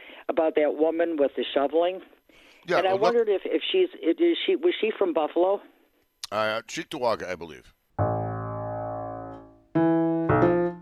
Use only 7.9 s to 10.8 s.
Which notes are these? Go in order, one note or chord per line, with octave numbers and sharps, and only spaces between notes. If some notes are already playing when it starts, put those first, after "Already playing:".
A1
E3
B1
F3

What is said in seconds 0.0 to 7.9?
about that woman with the shoveling. Yeah, and I well, wondered if if she's is she was she from Buffalo? Uh, Cheektowaga, I believe.